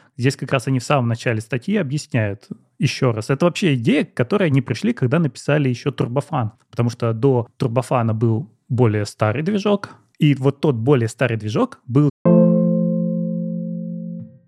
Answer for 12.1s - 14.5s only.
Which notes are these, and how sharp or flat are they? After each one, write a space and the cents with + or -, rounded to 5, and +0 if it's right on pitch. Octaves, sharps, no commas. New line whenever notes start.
F3 -25 A3 +0 C5 +5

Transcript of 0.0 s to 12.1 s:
здесь как раз они в самом начале статьи объясняют еще раз. Это вообще идея, к которой они пришли, когда написали еще Turbofan. Потому что до Turbofan был более старый движок, и вот тот более старый движок был